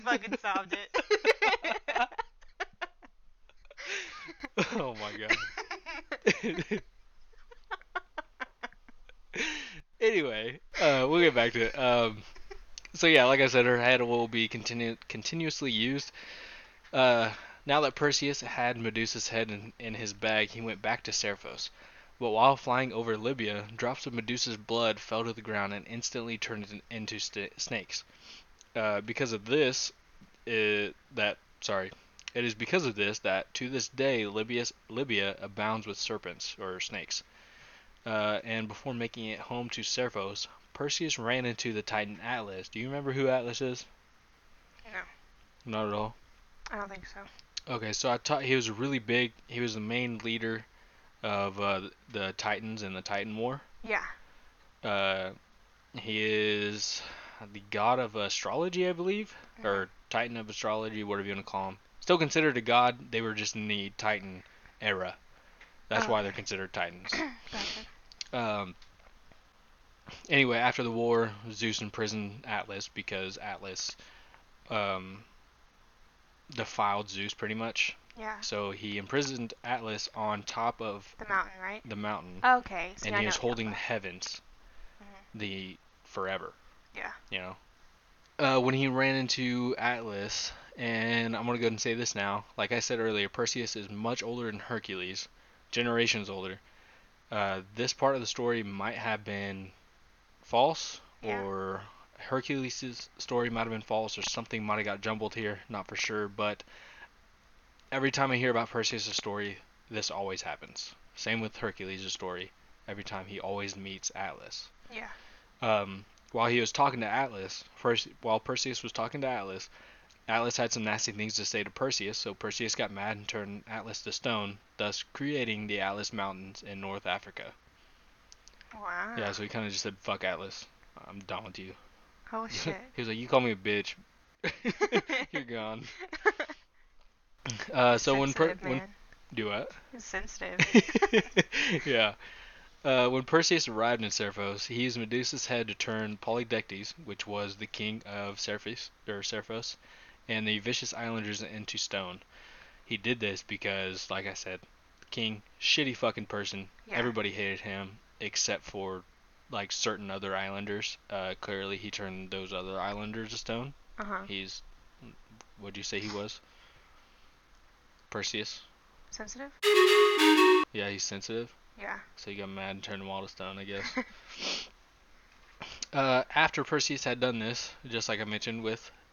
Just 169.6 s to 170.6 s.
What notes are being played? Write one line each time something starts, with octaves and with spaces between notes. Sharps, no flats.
G#4
F#4
G#4
D#4
F#4